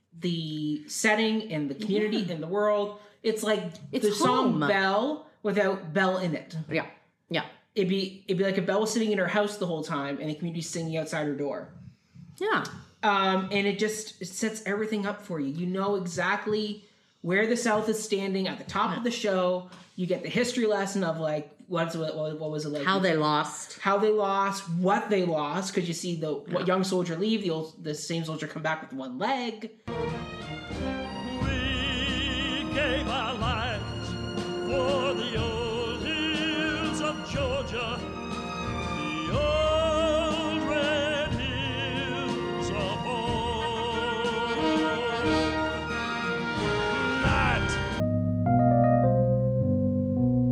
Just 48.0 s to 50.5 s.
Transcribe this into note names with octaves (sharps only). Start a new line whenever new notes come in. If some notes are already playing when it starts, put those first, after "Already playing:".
Already playing: G#1 G#2 F3 B3 D#5
B1 B2 G#3 B3 F5
D#5
D5
D#5
B1 B2 G3 C5
G2 D3 G3 B3
C2 B2 B3